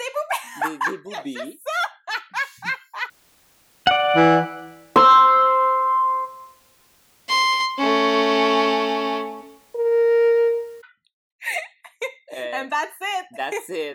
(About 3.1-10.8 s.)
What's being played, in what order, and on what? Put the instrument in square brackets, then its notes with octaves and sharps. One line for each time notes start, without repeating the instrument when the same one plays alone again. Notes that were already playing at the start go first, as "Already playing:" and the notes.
[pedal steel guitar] D5 F#5
[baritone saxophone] E3
[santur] C5 C6 E6
[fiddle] C6
A3 C#4
[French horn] A#4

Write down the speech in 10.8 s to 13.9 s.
Euh, and that's it that's it.